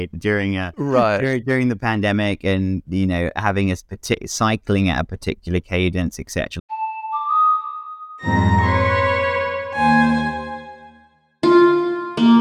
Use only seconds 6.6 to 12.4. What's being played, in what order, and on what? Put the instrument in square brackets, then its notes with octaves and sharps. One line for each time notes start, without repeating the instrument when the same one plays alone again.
[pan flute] A5
D6
D#6
[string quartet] F2 G#2 G3 C4 A#5 A#6
B4 C#5 C6 C#6
D#2 C5 G#5
[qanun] F4
A#3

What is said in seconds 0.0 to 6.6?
during uh, right during, during, the pandemic, and you know having us particular cycling at a particular cadence, etc.